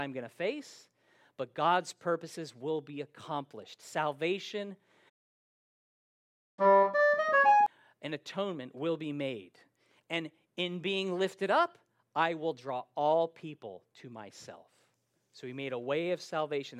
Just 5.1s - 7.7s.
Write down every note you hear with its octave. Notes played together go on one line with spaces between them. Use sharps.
G3
D5
D#5
C#5
G#5